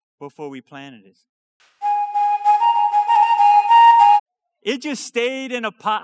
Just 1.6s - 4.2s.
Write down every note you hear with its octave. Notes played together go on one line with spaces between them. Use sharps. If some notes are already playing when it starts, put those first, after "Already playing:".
G#5
G#5
G#5
A#5
G#5
G#5
A#5
G#5
A#5
G#5
A#5
G#5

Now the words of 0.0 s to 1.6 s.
before we planted it.